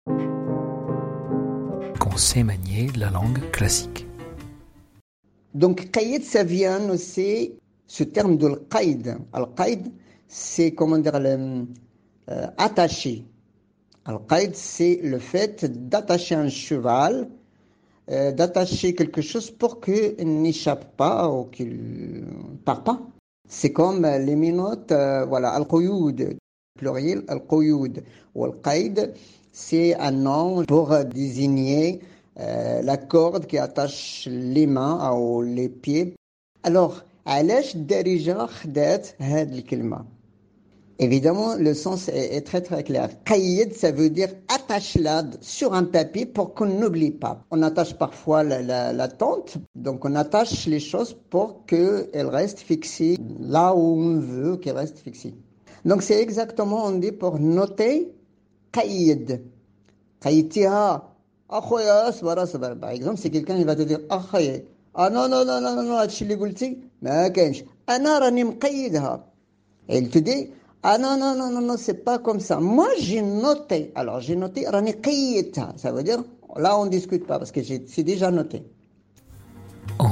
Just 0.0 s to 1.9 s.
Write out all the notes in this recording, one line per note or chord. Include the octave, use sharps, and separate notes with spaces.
C3 D#3 G#3 C4 D#4
C3 D#3 G#3 C4 D#4
C3 D#3 G#3 C4 D#4
C3 D#3 G#3 C4 D#4
G3 C4 G4 C#5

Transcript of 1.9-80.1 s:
qu'on sait manier la langue classique. Donc, qaïd, ça vient aussi, ce terme de qaïd. Al-qaïd, c'est, comment dire, le, euh, attaché. Al-qaïd, c'est le fait d'attacher un cheval, euh, d'attacher quelque chose pour qu'il n'échappe pas ou qu'il ne part pas. C'est comme les minotes, euh, voilà, al-quyud, pluriel, al-quyud. Ou al-qaïd, c'est un nom pour désigner euh, la corde qui attache les mains ou les pieds. Alors, علاش الدارجة خدات هاد الكلمة Évidemment, le sens est, très très clair. Qayyid, ça veut dire attache-la sur un tapis pour qu'on n'oublie pas. On attache parfois la, tente, donc on attache les choses pour qu'elles restent fixées là où on veut qu'elles restent fixées. Donc c'est exactement, on dit pour noter Qayyid. Qayyidtiha. Par exemple, si quelqu'un il va te dire Ah non, non, non, non, non, non, هادشي اللي قلتي ما كاينش أنا راني مقيدها. Et il te dit ah non, non, non, non, non, c'est pas comme ça. Moi, j'ai noté. Alors, j'ai noté Rani Ça veut dire, là, on ne discute pas parce que c'est déjà noté. En